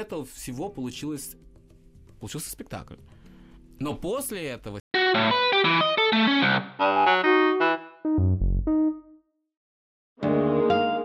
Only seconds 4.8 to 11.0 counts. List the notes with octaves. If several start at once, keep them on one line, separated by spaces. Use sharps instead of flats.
F#4
A2
B4
G4
E3
D#5
A4
A3
C#4
C2
G2 D5
G#5
F#3
D#4 F#4
E3
D#4
F#2
F#1
D#4
D2 D#3 G#3 A#3
F5